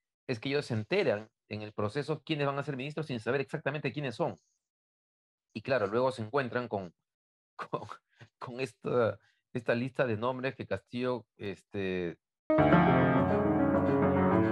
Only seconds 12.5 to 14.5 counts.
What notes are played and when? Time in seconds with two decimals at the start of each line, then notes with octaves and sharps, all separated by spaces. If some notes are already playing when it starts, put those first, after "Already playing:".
Already playing: D#4
12.58 D2
12.72 F3
12.87 C3
13.01 D2
13.16 F#2
13.30 G#3
13.45 D#3
13.59 C#4
13.74 G1
13.88 C#3
14.02 F#2
14.16 F#3
14.31 A2